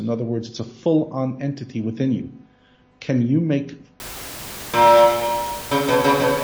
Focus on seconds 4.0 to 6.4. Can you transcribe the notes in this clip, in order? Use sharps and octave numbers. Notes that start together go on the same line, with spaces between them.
A#2
C#3
B2
C#3
B2